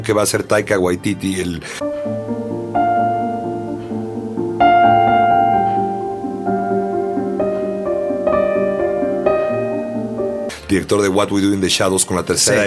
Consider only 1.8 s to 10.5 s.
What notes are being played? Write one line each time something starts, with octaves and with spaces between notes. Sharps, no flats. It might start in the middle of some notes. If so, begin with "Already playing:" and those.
D4 D5
A2
A#3
F3
D4 F5
A2
A#3
F3
D4
A2
A#3
F3
D4 F5
A2 G5
A#3 F5
F3 G5
G3 G5
G3
F4
C4
G3 F5
G3
F4
C4
G3 D#5
G3
F4 D5
C4
D#5
G3 D5
G3
F4 D5
C4
G4 D#5
A#2
D4
A3
G4 D5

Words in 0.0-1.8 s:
que va a ser Taika Waititi, el